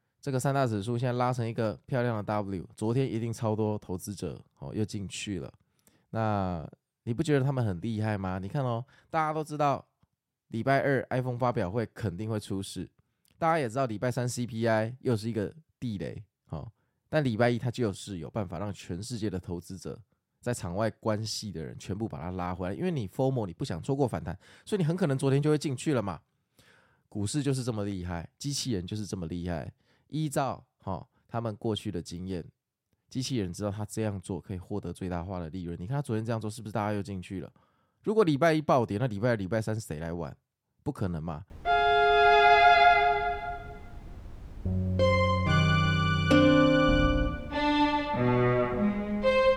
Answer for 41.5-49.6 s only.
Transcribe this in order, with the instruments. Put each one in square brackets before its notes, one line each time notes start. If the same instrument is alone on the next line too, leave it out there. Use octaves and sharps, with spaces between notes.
[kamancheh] G#4 F5
[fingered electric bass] F#2
[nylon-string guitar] C5 [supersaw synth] C6
[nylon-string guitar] C3 D#3 [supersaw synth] D6 F#6
[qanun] C4 D4
[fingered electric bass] D1 A1 A#3
[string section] D4
B2
G#3
C5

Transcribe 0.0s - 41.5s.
这个三大指数现在拉成一个漂亮的 W，昨天一定超多投资者哦又进去了，那你不觉得他们很厉害吗？你看哦，大家都知道 礼拜二 iPhone 发表会肯定会出事，大家也知道礼拜三 CPI 又是一个地雷，好，但礼拜一它就是有办法让全世界的投资者。在场外关系的人全部把它拉回来，因为你 formal 你不想错过反弹，所以你很可能昨天就会进去了嘛。股市就是这么厉害，机器人就是这么厉害。依照哈、他们过去的经验，机器人知道他这样做可以获得最大化的利润。你看他昨天这样做，是不是大家又进去了？如果礼拜一暴跌，那礼拜二、礼拜三谁来玩？不可能嘛。